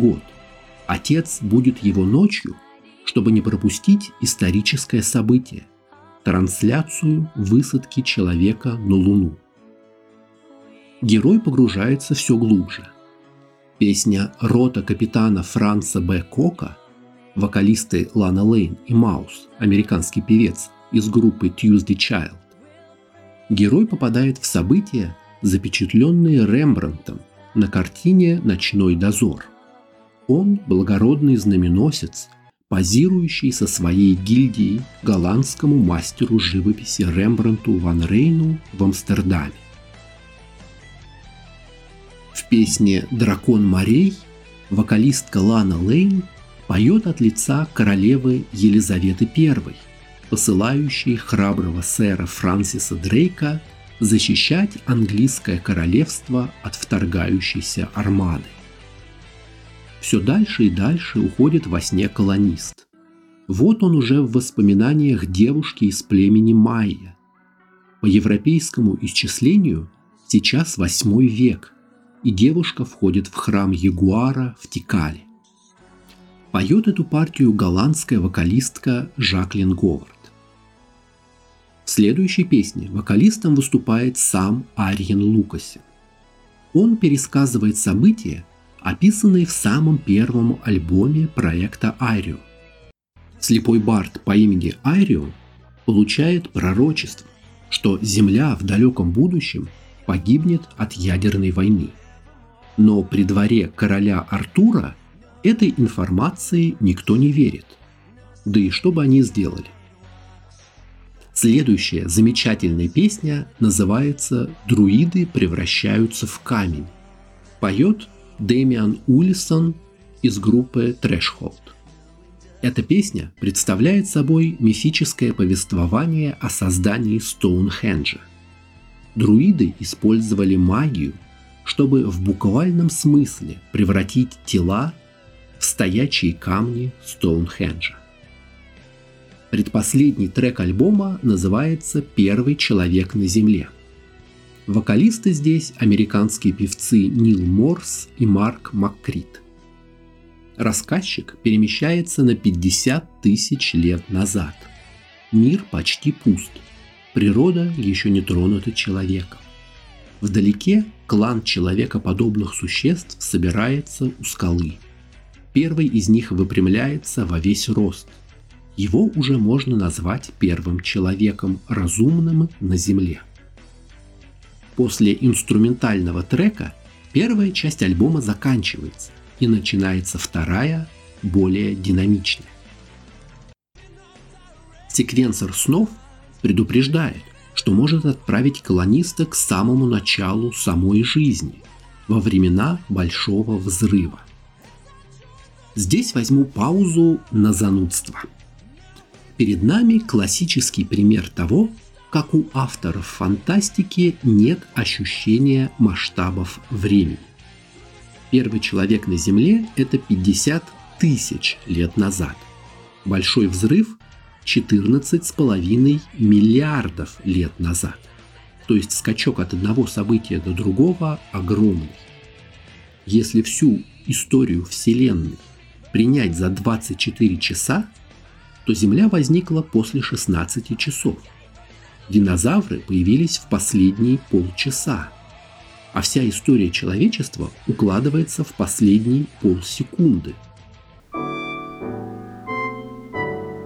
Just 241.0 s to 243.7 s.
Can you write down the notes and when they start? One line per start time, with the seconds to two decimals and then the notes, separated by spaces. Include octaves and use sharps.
241.14 D3 F#3 B3 E4 D6
241.81 A2 G3 B3 F#4
242.47 B2 A3 C4 C6
243.14 G2 D3 F#3 A3 E4 B5